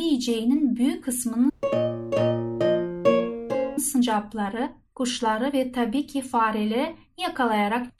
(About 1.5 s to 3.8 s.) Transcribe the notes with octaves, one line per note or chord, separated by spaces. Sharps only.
C#5
A#2 D#5
C#5
A#2 D#5
F3 D#5
A#3 C#5
C#4 C5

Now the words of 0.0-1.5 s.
yiyeceğinin büyük kısmının